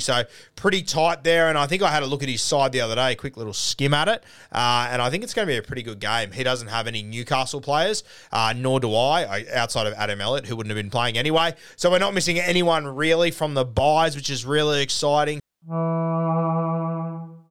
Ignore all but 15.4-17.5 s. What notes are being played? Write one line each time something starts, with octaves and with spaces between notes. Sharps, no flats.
E3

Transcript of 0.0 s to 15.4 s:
So pretty tight there. And I think I had a look at his side the other day, a quick little skim at it. Uh, and I think it's going to be a pretty good game. He doesn't have any Newcastle players uh, nor do I, outside of Adam Elliott, who wouldn't have been playing anyway. So we're not missing anyone really from the buys, which is really exciting.